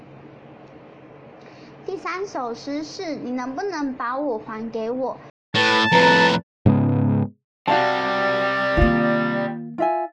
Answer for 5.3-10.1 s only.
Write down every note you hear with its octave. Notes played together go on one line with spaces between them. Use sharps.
A2 B4 A5
F2 A2 B4 A#5
G#2 C#3 G#3 B3
C3 G3 F#4 D5 F5 A5
D#3 A#3 F4
F4 E5 G#5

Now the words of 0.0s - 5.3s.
第三首诗是你能不能把我还给我？